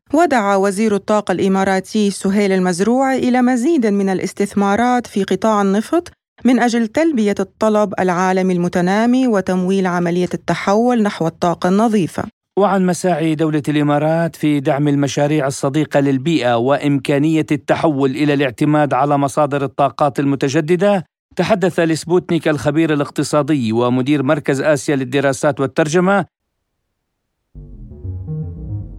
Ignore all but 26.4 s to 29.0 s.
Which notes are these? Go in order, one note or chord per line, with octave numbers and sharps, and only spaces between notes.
G1
E1
D2
F#2
D#3
F2
B1
G#2
F#1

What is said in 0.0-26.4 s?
ودعا وزير الطاقة الإماراتي سهيل المزروع إلى مزيد من الاستثمارات في قطاع النفط من أجل تلبية الطلب العالمي المتنامي وتمويل عملية التحول نحو الطاقة النظيفة. وعن مساعي دولة الإمارات في دعم المشاريع الصديقة للبيئة وإمكانية التحول إلى الاعتماد على مصادر الطاقات المتجددة تحدث لسبوتنيك الخبير الاقتصادي ومدير مركز آسيا للدراسات والترجمة